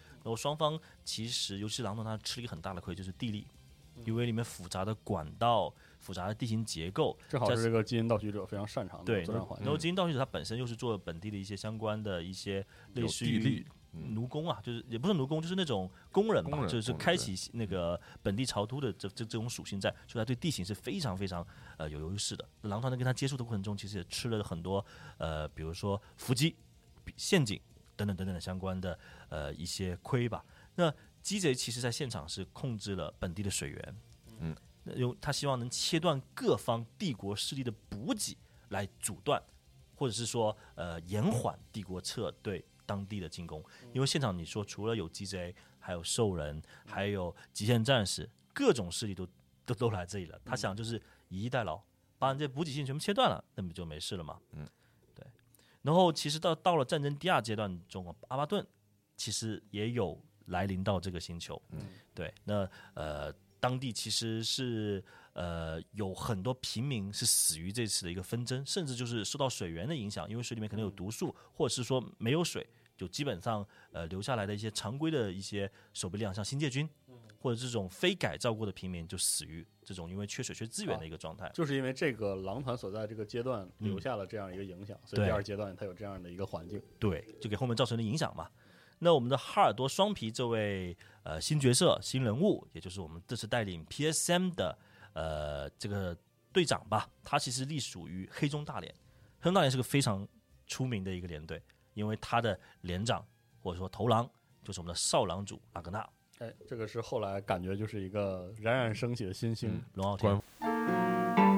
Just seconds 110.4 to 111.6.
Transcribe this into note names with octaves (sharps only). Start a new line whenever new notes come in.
A#3 D#4 A4 F5 A5
A#2 F3 F#3
G2 G3 A4 A5 B5